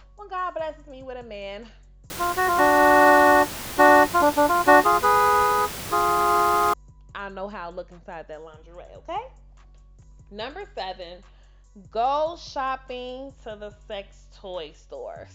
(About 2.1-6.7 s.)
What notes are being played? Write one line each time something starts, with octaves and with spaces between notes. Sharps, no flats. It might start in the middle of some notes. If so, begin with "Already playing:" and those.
F4
F#4
F4
D4 F#4
D4 F#4
F4
D4
D4
F4
D4 F#4
F4 G#4
G#4 B4
F4 G#4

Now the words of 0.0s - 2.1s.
when God blesses me with a man,